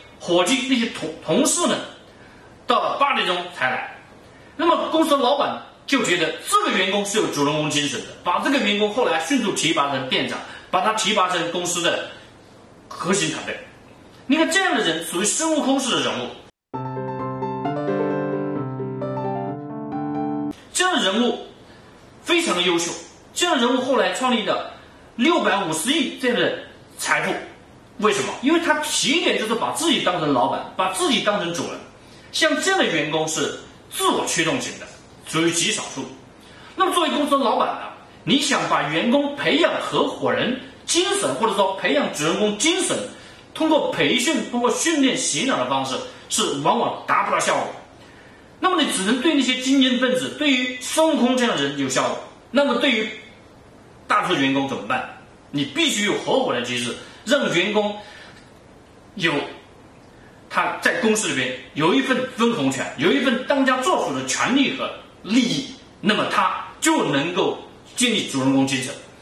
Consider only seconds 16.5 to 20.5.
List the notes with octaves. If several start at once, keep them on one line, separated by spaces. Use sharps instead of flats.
C3 A5
A5
G3 C5
A5
C3 C6
G3 A5
D3 F5
D5
G3 C5
A4
D3 C5
G3
C3
G3
C3 D5
A5
G3 G5
F5
D3
A3
D3 G5
A3 G5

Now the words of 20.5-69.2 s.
这样的人物非常的优秀。这样人物后来创立的六百五十亿这样的财富，为什么？因为他起点就是把自己当成老板，把自己当成主人。像这样的员工是自我驱动型的，属于极少数。那么作为公司的老板呢，你想把员工培养合伙人精神，或者说培养主人公精神，通过培训、通过训练、洗脑的方式，是往往达不到效果。那么你只能对那些精英分子，对于孙悟空这样的人有效果。那么对于大部分员工怎么办？你必须有合伙的机制，让员工有他在公司里边有一份分红权，有一份当家做主的权利和利益，那么他就能够建立主人公精神。